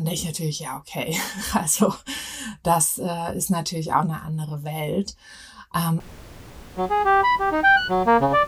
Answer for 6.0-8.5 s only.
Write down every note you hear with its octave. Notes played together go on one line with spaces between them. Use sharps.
F#3
G#4
G4
B5
G4
D#4
G5
F#6
F#3
A#3
C#3
D5